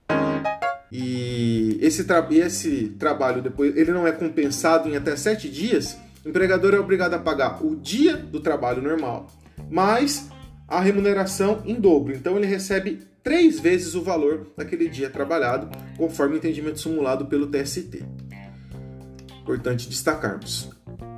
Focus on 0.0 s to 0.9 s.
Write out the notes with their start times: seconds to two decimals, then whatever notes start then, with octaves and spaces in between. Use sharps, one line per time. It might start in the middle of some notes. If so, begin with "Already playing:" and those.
0.09 F2 D#3 G#3 C#4
0.44 D#5 G#5
0.62 C#5 F5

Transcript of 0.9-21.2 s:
e esse, tra esse trabalho depois ele não é compensado em até 7 dias, o empregador é obrigado a pagar o dia do trabalho normal, mais a remuneração em dobro. Então ele recebe três vezes o valor daquele dia trabalhado, conforme o entendimento simulado pelo TST. Importante destacarmos.